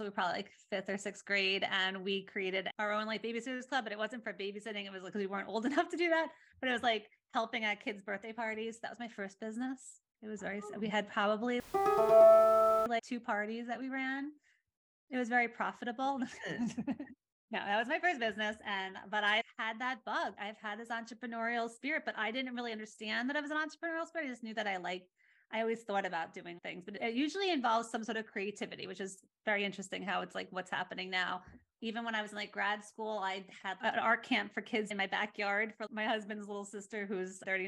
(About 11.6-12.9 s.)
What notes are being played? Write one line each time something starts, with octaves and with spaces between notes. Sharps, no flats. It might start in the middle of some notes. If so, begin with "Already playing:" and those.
G4
G#4
A3
A3
A4